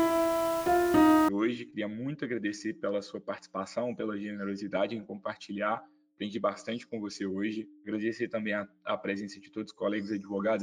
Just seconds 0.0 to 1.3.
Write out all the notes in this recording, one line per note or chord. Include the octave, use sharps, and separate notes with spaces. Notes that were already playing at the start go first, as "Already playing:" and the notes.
Already playing: E4
F4
D#4